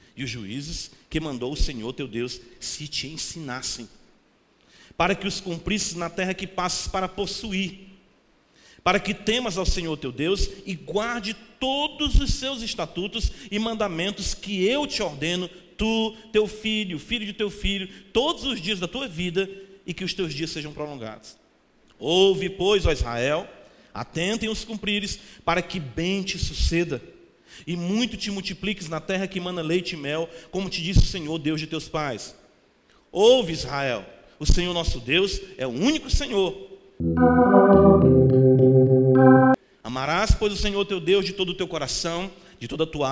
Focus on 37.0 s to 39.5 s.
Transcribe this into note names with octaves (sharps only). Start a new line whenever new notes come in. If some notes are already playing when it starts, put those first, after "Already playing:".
Already playing: E2
B3
G3
E2
C3
C3
C3
C3
C4